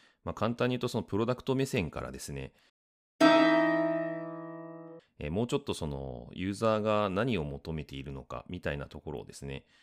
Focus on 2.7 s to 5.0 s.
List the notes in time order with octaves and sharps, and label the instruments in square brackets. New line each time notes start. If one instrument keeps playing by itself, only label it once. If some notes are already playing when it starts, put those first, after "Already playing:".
[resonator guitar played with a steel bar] E3 D#4 E5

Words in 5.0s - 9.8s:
えー、もうちょっとそのユーザーが何を求めているのかみたいなところをですね、